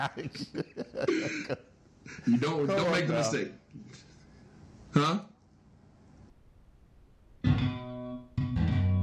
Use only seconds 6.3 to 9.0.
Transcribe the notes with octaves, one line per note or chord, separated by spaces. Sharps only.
A1 G#2 D#3 B3
B2
B2
E2 G#2 A3
F#2 B2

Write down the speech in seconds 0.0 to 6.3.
here. You don't Come don't make the mistake. Huh?